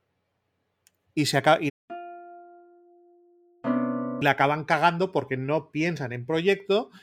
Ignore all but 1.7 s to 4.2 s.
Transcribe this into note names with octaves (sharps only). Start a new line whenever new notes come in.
F4
C3 B3 C#4 D4